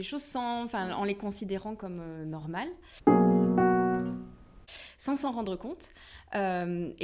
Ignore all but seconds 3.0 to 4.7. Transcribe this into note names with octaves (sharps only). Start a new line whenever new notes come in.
B2 F#3 A#3 G#4
F#4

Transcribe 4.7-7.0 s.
sans s'en rendre compte. Euh, et